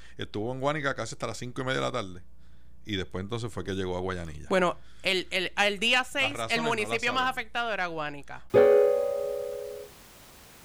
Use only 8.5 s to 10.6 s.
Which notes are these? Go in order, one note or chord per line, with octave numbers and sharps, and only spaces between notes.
G#4 B4 C#5 D5 G5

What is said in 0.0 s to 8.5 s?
estuvo en Guánica casi hasta las cinco y media de la tarde. Y después entonces fue que llegó a Guayanilla. Bueno, el, el, día 6, el municipio más afectado era Guánica.